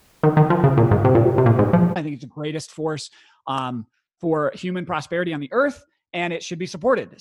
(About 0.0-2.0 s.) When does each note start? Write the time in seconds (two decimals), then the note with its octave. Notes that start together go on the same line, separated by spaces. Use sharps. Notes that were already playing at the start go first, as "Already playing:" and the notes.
0.23 D#3
0.37 D#3
0.50 F3
0.64 C#3
0.77 A#2
0.91 G#2
1.05 C3
1.15 A#2
1.25 C3
1.38 C3
1.46 A#2
1.59 G#2
1.73 F3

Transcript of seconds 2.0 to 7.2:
I think it's the greatest force um, for human prosperity on the earth and it should be supported.